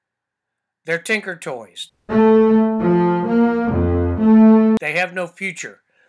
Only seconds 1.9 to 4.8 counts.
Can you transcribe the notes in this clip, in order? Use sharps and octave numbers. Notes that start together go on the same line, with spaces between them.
A3
F3
A#3
F2
A3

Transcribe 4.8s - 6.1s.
They have no future.